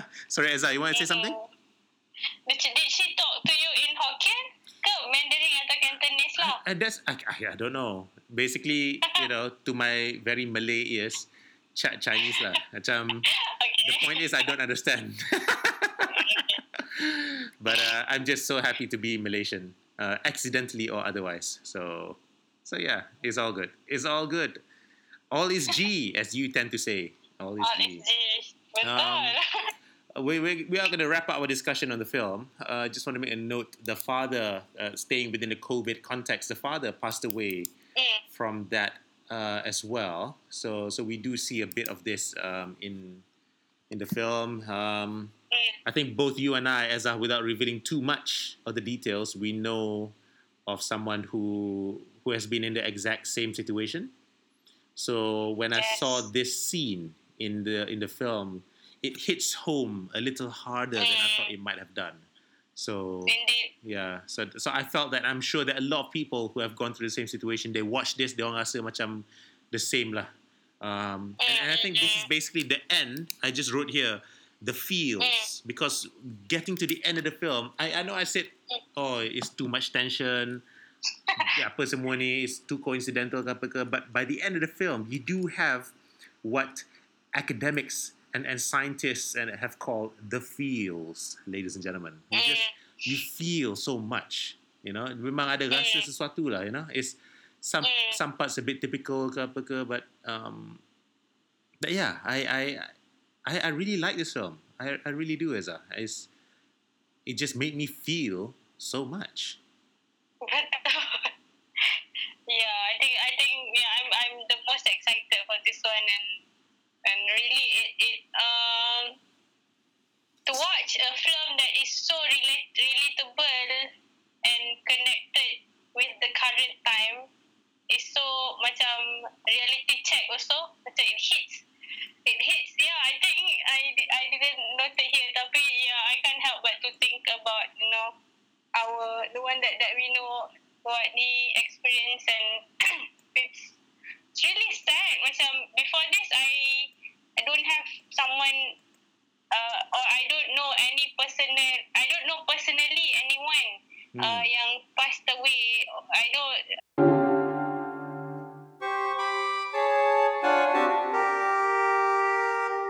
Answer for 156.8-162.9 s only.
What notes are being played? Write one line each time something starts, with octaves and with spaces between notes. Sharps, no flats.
D3 C#4 F4 G4
G4 C5 C#6
B5 D6
G#4 C#5 A5
D4 F4 C#5 F#5 G#5 A5
C4 D4 F#4 G4 A5
G4 A#4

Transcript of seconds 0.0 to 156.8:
Sorry, Eza, you want to say something? Lah? Uh, that's I, I, I don't know. Basically, you know, to my very Malay ears, chat Chinese lah. Macam Okay. the point is I don't understand. but uh, I'm just so happy to be Malaysian, uh, accidentally or otherwise. So, so yeah, it's all good. It's all good. All is G, as you tend to say. All is Oh, G. is betul. Um, we, we, we are going to wrap up our discussion on the film. I uh, just want to make a note. The father, uh, staying within the COVID context, the father passed away Mm. from that uh, as well. So so we do see a bit of this um, in in the film. Um, Mm. I think both you and I, as without revealing too much of the details, we know of someone who who has been in the exact same situation. So when I saw this scene in the in the film, it hits home a little harder than I thought it eh. might have done. So Indeed. yeah, so so I felt that I'm sure that a lot of people who have gone through the same situation, they watch this, they orang rasa macam the same lah. Um, and, and I think this is eh, eh, basically the end. I just wrote here the feels because getting to the end of the film, I, I know I said, oh, it's too much tension. yeah, apa semua ni is too coincidental ke apa ke. But by the end of the film, you do have what academics and, and scientists and have called the feels, ladies and gentlemen. You just you eh. feel so much. You know, memang ada rasa eh. sesuatu lah. You know, it's some eh. some parts a bit typical ke apa ke, but um, but yeah, I I I, I really like this film. I I really do, Eza. It's it just made me feel so much. yeah, I think I think yeah, I'm I'm the most excited for this one and and really it it um to watch a film that is so relate, relatable and connected with the current time is so macam reality check also. Macam it hits it hits yeah I think I I didn't note it here tapi yeah I can't help but to think about you know our the one that that we know what the experience and it's it's really sad macam before this I I don't have someone uh, or I don't know any personal I don't know personally anyone uh, yang passed away I know